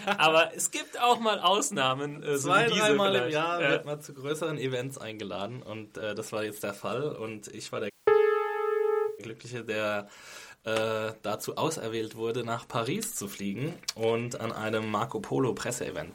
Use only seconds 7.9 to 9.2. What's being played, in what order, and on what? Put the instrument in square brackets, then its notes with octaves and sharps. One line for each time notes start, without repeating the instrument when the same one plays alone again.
[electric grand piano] G#4 A4